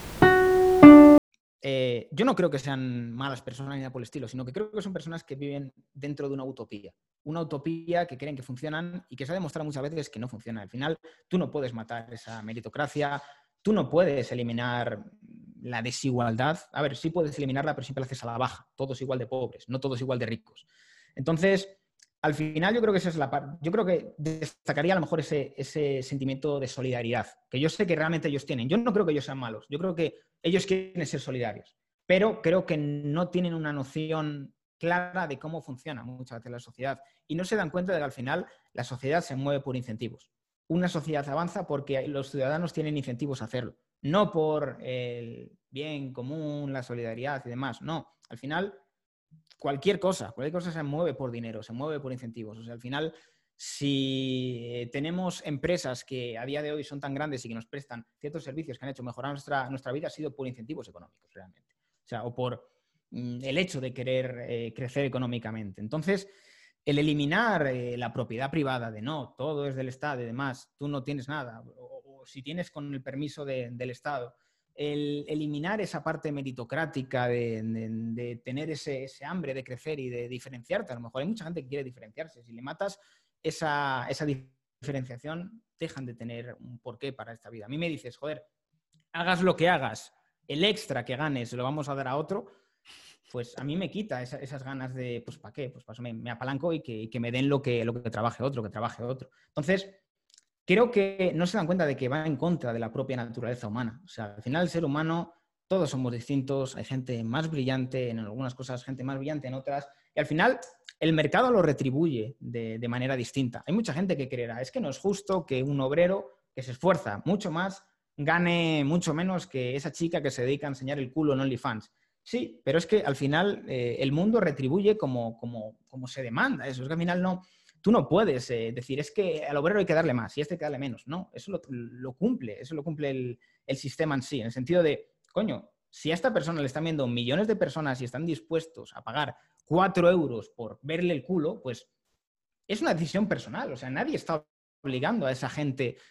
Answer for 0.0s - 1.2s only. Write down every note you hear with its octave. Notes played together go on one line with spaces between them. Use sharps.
F#4
D4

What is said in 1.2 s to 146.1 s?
eh, yo no creo que sean malas personas ni nada por el estilo, sino que creo que son personas que viven dentro de una utopía. Una utopía que creen que funcionan y que se ha demostrado muchas veces que no funciona. Al final, tú no puedes matar esa meritocracia, tú no puedes eliminar la desigualdad. A ver, sí puedes eliminarla, pero siempre la haces a la baja. Todos igual de pobres, no todos igual de ricos. Entonces, al final yo creo que esa es la parte, yo creo que destacaría a lo mejor ese, ese, sentimiento de solidaridad, que yo sé que realmente ellos tienen. Yo no creo que ellos sean malos, yo creo que ellos quieren ser solidarios, pero creo que no tienen una noción clara de cómo funciona muchas veces la sociedad y no se dan cuenta de que al final la sociedad se mueve por incentivos. Una sociedad avanza porque los ciudadanos tienen incentivos a hacerlo, no por el bien común, la solidaridad y demás, no. Al final cualquier cosa, cualquier cosa se mueve por dinero, se mueve por incentivos. O sea, al final, si tenemos empresas que a día de hoy son tan grandes y que nos prestan ciertos servicios que han hecho mejorar nuestra, nuestra vida, ha sido por incentivos económicos, realmente. O sea, o por mm, el hecho de querer eh, crecer económicamente. Entonces, el eliminar eh, la propiedad privada de no, todo es del Estado y demás, tú no tienes nada, o, si tienes con el permiso del Estado, el eliminar esa parte meritocrática de, tener ese, hambre de crecer y de diferenciarte. A lo mejor hay mucha gente que quiere diferenciarse. Si le matas esa, diferenciación, dejan de tener un porqué para esta vida. A mí me dices, joder, hagas lo que hagas, el extra que ganes lo vamos a dar a otro, pues a mí me quita esas ganas de, pues ¿para qué? Pues me, me apalanco y que, que, me den lo que, lo que trabaje otro, que trabaje otro. Entonces, creo que no se dan cuenta de que va en contra de la propia naturaleza humana. O sea, al final el ser humano, todos somos distintos, hay gente más brillante en algunas cosas, gente más brillante en otras, y al final el mercado lo retribuye de, manera distinta. Hay mucha gente que creerá, es que no es justo que un obrero que se esfuerza mucho más gane mucho menos que esa chica que se dedica a enseñar el culo en OnlyFans. Sí, pero es que al final eh, el mundo retribuye como, como, como se demanda eso. Es que al final no, tú no puedes eh, decir, es que al obrero hay que darle más y a este hay que darle menos. No, eso lo, cumple, eso lo cumple el, sistema en sí, en el sentido de, coño, si a esta persona le están viendo millones de personas y están dispuestos a pagar cuatro euros por verle el culo, pues es una decisión personal. O sea, nadie está obligando a esa gente